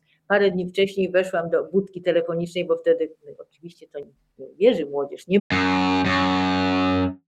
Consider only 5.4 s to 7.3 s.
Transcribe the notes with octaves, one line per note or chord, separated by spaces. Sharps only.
F#2
F#2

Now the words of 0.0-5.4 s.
Parę dni wcześniej weszłam do budki telefonicznej, bo wtedy oczywiście to nie wierzy młodzież, nie